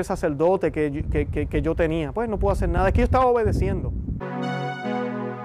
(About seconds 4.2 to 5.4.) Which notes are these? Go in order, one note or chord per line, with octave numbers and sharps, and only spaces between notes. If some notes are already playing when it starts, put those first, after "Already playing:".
Already playing: C#3 F#3 B3
F#5
B2 G#3 B3